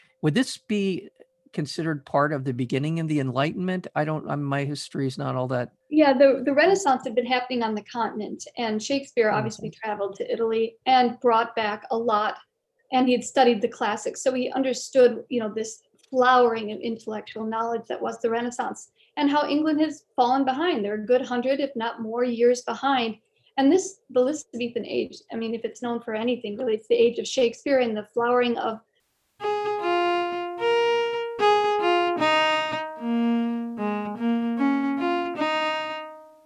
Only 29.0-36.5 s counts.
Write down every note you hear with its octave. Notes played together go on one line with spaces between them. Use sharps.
G#4
F4
A#4
G#4
F4
D#4
A#3
G#3
A#3
C#4
F4
D#4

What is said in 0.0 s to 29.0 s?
Would this be considered part of the beginning of the Enlightenment? I don't. I'm, my history is not all that. Yeah, the the Renaissance had been happening on the continent, and Shakespeare mm-hmm. obviously traveled to Italy and brought back a lot. And he had studied the classics, so he understood, you know, this flowering of intellectual knowledge that was the Renaissance, and how England has fallen behind. They're a good hundred, if not more, years behind. And this, the Elizabethan age, I mean, if it's known for anything, really, it's the age of Shakespeare and the flowering of